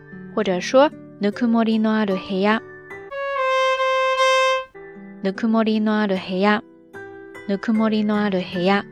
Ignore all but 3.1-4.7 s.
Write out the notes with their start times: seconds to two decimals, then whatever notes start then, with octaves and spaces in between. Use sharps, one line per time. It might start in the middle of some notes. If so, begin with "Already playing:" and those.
Already playing: C#5
3.36 C5
3.76 C5
4.16 C5